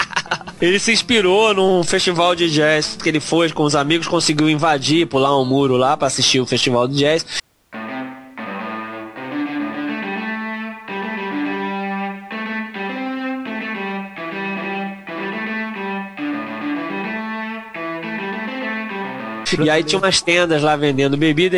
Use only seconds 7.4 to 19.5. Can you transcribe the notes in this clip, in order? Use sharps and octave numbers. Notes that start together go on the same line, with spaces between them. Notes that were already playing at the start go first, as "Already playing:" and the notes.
A2
C3
A2
G2
A2
C3
D3
D3
A2
D3
A3
G3
A3
G3
A3
G3
D3
G3
A3
A3
G3
C4
A3
A3
G3
E3
G3
E3
G3
E3
G3
A3
A3
G3
D3
A2
A2
D3
E3
G3
A3
E3
A3
G3
A3
C4
A3
G3
C3
A2